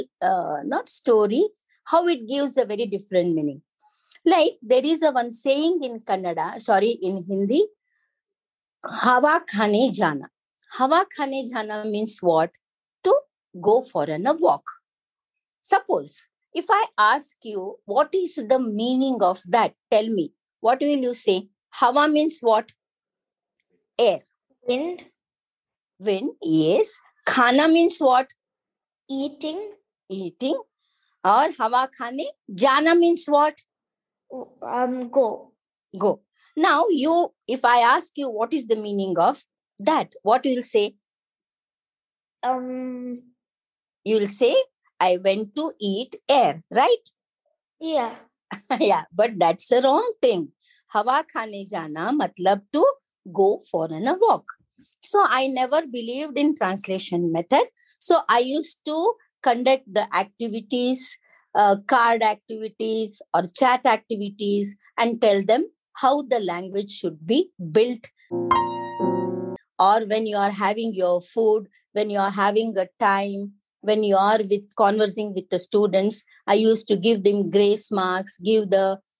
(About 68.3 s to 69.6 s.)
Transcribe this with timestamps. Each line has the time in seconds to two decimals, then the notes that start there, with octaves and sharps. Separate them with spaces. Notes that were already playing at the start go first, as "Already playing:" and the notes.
Already playing: A#2 F3 C4
68.51 C6
68.55 A#5
68.99 A#2 F#3 C4